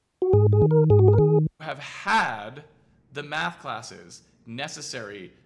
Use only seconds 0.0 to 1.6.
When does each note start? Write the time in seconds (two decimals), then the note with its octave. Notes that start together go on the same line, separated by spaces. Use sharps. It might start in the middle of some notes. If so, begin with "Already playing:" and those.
0.22 F#4
0.33 G#2 G#4
0.53 G#4
0.62 D#3
0.71 A#4
0.90 G#2 G#4
0.99 F#4
1.08 G#4
1.13 A#4
1.18 D#3 G#4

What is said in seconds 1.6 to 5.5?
have had the math classes necessary